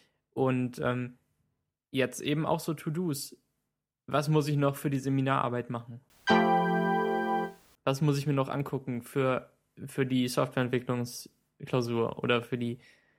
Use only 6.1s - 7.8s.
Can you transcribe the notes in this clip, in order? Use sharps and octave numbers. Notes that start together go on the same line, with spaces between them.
F3 A3 G4 G5 B5 G6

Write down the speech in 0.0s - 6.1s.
Und ähm, jetzt eben auch so To-Dos. Was muss ich noch für die Seminararbeit machen?